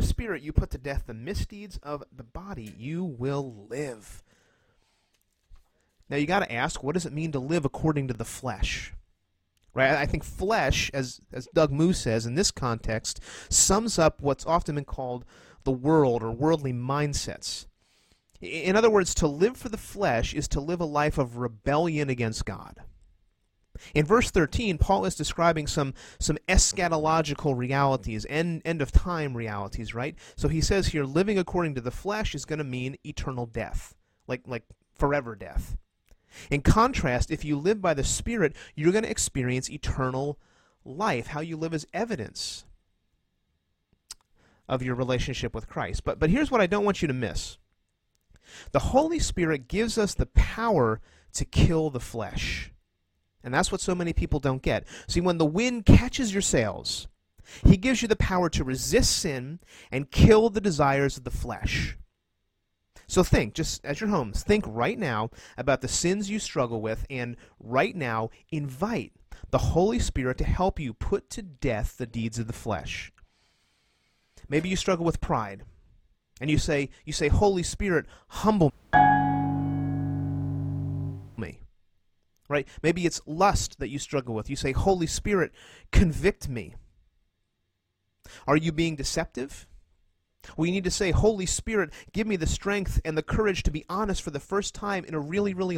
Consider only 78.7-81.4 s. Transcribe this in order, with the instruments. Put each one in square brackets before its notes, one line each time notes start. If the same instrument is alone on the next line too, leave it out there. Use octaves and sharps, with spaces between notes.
[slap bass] G1 C#4 [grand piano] F#5 G#5 G#6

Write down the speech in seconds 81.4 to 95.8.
me right? Maybe it's lust that you struggle with. You say, Holy Spirit, convict me. Are you being deceptive? We need to say, Holy Spirit, give me the strength and the courage to be honest for the first time in a really, really